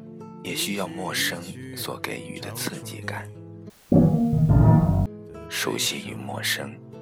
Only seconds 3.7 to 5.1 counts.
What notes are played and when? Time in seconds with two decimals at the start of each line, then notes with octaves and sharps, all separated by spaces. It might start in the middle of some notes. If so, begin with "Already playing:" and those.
3.92 D#3 E3 F#3 A#3
4.13 A#3
4.32 D#3
4.48 A1 A2 D3
4.64 D#3 F3 A#3
4.80 F#1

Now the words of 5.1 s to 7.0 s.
熟悉与陌生，